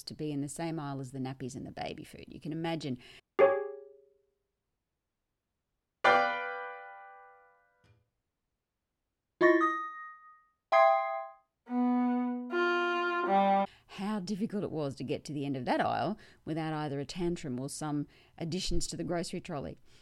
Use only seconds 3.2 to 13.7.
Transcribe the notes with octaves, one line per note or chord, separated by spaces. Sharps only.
G4 G#4 C#5
B4 D5 F5 G5
E4 F4 D#5 C#6 A6 A#6
D#6 A#6
E5 G5 C6 D#6 G#6 C7
B3
F4
G3